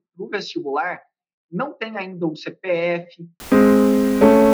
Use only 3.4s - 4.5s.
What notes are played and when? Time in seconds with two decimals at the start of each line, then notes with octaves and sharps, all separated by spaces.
3.52 G#3 C4
4.21 A3 C#4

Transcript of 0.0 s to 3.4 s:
o vestibular não têm ainda um CPF.